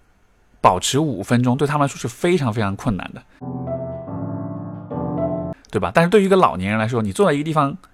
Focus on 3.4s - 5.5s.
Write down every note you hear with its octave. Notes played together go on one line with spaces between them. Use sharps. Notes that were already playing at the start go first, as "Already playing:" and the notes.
Already playing: F1 E2 C3 F3
E5
A1 G2 D3 F3
F1 E2 D3 F3 D5
E5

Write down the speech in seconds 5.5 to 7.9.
对吧？但是对于一个老年人来说，你坐在一个地方